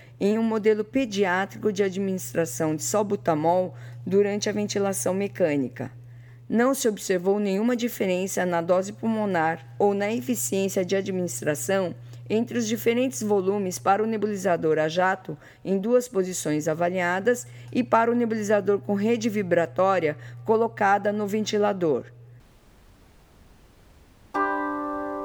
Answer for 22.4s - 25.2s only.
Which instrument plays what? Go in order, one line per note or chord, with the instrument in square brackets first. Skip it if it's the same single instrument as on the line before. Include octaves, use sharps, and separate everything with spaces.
[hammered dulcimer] D4 G4 C5 B5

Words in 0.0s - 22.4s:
em um modelo pediátrico de administração de salbutamol durante a ventilação mecânica. Não se observou nenhuma diferença na dose pulmonar ou na eficiência de administração entre os diferentes volumes para o nebulizador a jato em duas posições avaliadas e para o nebulizador com rede vibratória colocada no ventilador.